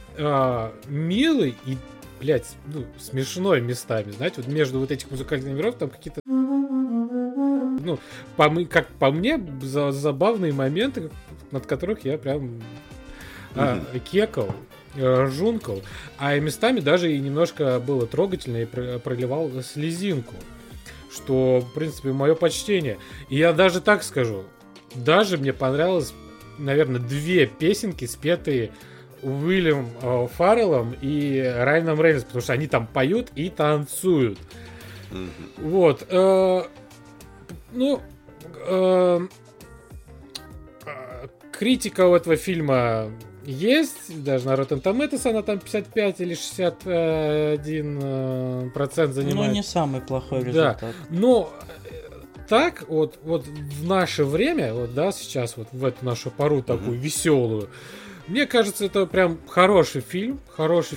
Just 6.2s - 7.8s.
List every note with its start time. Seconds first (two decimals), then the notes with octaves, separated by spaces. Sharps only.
6.26 C4
6.47 C#4
6.67 C4
6.86 A#3
7.06 B3
7.34 C#4
7.56 B3
7.60 C4